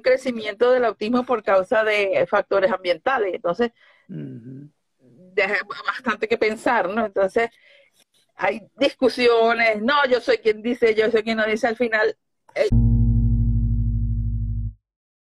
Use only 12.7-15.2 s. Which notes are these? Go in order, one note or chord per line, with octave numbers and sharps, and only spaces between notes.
G#1 A#2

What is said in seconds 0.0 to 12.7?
crecimiento del autismo por causa de factores ambientales. Entonces, deja bastante que pensar, ¿no? Entonces, hay discusiones, no, yo soy quien dice, yo soy quien no dice, al final,